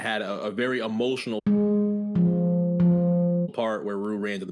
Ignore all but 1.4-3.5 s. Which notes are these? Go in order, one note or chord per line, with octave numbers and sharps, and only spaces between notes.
G#3
F3
F3